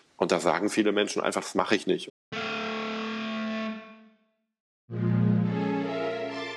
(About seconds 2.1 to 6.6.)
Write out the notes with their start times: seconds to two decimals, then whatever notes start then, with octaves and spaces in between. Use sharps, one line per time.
2.33 A3 F5
4.88 A#2 F3 G#3
5.40 C#4 G#4 A4
5.80 F4 A#4 E5
6.25 A5 C6 D6 A6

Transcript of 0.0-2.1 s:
und da sagen viele Menschen einfach, das mache ich nicht.